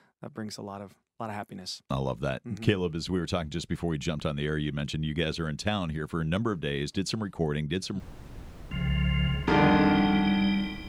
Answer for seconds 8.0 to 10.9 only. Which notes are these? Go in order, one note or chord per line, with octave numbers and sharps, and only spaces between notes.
C2 C#3 F3
F2 D3 D#3 G3 D#4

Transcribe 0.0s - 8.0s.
that brings a lot of a lot of happiness. I love that. Mhm. Caleb, as we were talking just before we jumped on the air, you mentioned you guys are in town here for a number of days, did some recording, did some